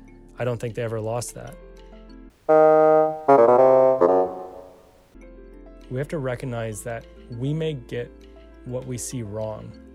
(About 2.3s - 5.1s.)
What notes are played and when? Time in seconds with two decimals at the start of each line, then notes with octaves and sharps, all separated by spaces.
2.49 D#3
3.28 C#3
3.38 A#2
3.48 B2
3.58 C3
4.00 F2
4.08 F#2